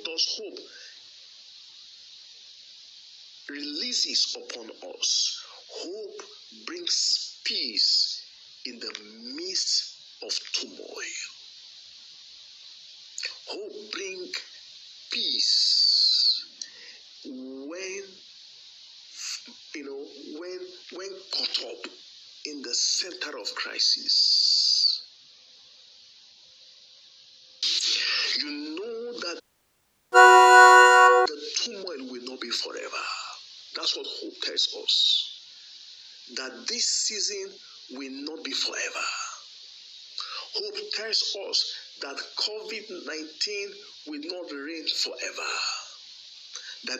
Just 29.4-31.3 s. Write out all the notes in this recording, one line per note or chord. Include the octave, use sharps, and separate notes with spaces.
F#4 B4 F6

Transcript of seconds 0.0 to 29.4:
does hope releases upon us. Hope brings peace in the midst of turmoil. Hope brings peace when you know when when caught up in the center of crisis. You know that